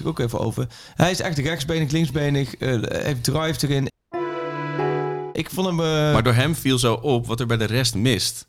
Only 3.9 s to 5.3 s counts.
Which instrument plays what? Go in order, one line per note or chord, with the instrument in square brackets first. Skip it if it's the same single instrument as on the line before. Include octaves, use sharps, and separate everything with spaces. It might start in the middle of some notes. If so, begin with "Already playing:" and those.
[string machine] D3 B4 [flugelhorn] E4 [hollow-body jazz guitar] F4
[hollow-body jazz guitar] F#4 G#4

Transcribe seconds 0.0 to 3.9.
het ook even over. Hij is echt rechtsbenig, linksbenig, eh, heeft drive erin.